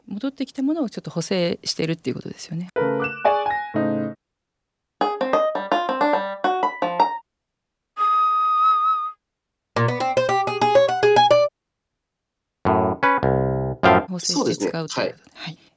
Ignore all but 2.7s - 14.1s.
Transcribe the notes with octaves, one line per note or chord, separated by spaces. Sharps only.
C#3 A3 A#4 B4
D6 F#6 E7
G#4 D5 G#5 C#6
G#5 A#6
A2 C#3 D#4 C5
G#4
C4
D#5
G3
F4
C4
D4
G3
F#4
B5
F3
A#5
D#6
A#2
B3
C4
C5
G4
G#4
G#4
C#5
F#5
G#4
G#5
D5
F#2 A2
C#4 B4
C2
F#2 A2 F3 E5 F5 G5